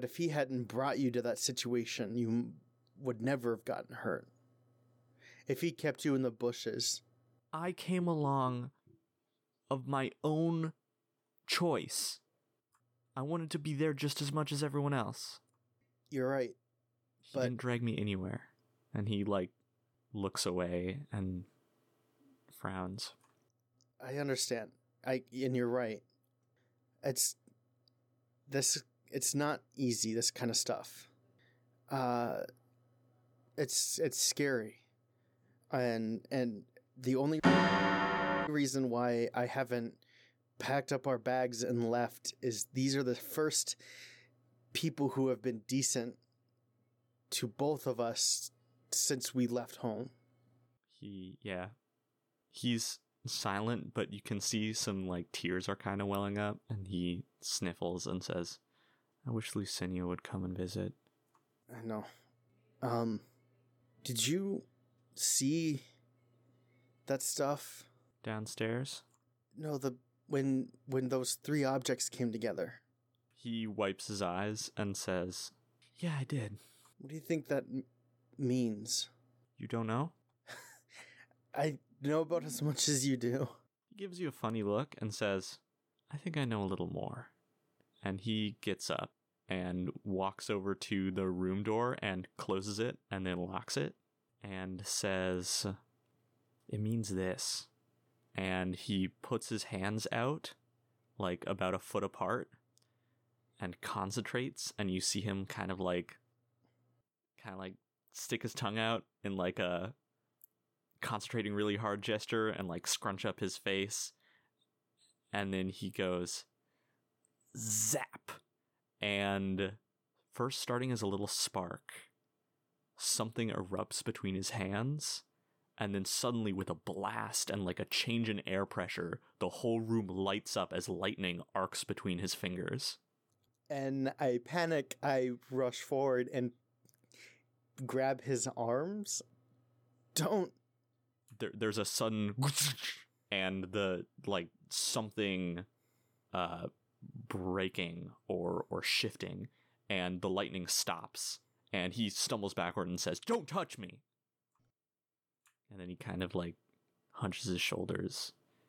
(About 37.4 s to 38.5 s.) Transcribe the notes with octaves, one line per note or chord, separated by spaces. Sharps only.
A1 G2 F#3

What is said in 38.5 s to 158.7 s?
reason why i haven't packed up our bags and left is these are the first people who have been decent to both of us since we left home He, yeah. He's silent, but you can see some like tears are kind of welling up, and he sniffles and says, I wish Lucinia would come and visit. I know. Um, did you see that stuff? Downstairs, No, the when when those three objects came together. he wipes his eyes and says, Yeah, I did. What do you think that m- means? You don't know? I know about as much as you do. He gives you a funny look and says, I think I know a little more. And he gets up and walks over to the room door and closes it and then locks it and says, It means this. And he puts his hands out, like about a foot apart, and concentrates. And you see him kind of like, kind of like stick his tongue out in like a concentrating really hard gesture and like scrunch up his face. And then he goes zap. And first starting as a little spark, something erupts between his hands. And then suddenly, with a blast and like a change in air pressure, the whole room lights up as lightning arcs between his fingers. And I panic. I rush forward and grab his arms. Don't. There, there's a sudden and the like something uh breaking or or shifting and the lightning stops and he stumbles backward and says don't touch me and then he kind of like hunches his shoulders